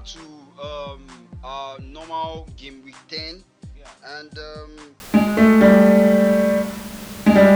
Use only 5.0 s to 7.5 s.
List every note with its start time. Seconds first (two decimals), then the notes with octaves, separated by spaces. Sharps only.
5.14 G#3
5.37 A3
5.61 G3
7.26 G#3
7.35 G3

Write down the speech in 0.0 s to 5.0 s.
to um, our normal game week ten, Yeah. and um,